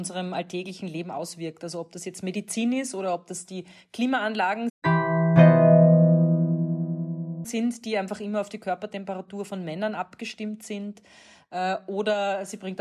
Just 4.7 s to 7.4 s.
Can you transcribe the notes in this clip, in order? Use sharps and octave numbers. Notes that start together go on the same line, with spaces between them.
E3 G4 B5 C6 B6
E3 F3 B3 C5 D#5 E5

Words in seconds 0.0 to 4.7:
unserem alltäglichen Leben auswirkt. Also ob das jetzt Medizin ist oder ob das die Klimaanlagen